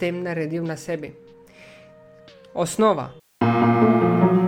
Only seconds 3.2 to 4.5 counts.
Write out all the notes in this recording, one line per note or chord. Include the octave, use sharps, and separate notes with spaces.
A#2
A#2
A3
F3
F#3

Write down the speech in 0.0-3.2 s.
tem naredil na sebi. Osnova,